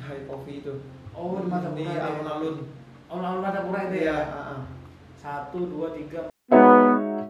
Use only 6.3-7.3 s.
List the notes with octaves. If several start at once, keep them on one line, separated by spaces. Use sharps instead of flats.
G#3 B3 D#4 F#4 C#5 E5